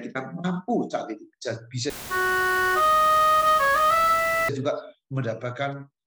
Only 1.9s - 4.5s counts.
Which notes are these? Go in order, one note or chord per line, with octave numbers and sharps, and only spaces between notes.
F#4
D#5
D#5
C#5
D#5
E5
E5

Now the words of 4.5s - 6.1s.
juga mendapatkan